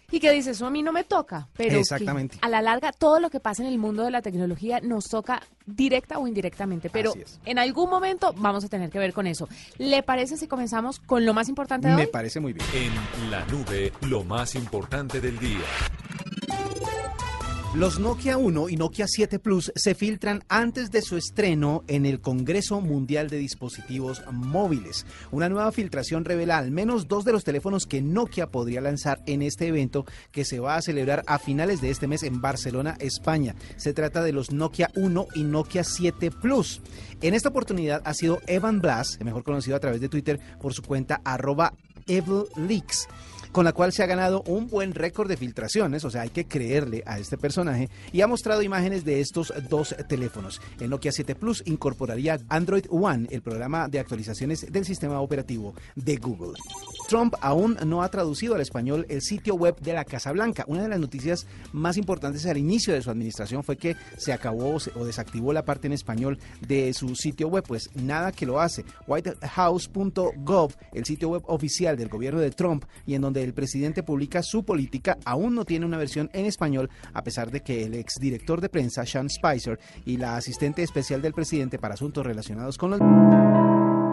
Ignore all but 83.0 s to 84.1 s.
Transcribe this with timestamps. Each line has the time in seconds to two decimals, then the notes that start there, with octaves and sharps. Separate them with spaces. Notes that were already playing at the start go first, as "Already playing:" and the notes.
Already playing: C3 E3 G#3 D4 E4
83.09 D#4
83.32 D#4
83.54 E4